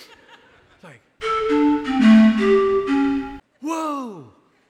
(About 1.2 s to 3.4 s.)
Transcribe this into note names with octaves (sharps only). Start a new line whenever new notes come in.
A4
D4
C4
A3
G4
C#4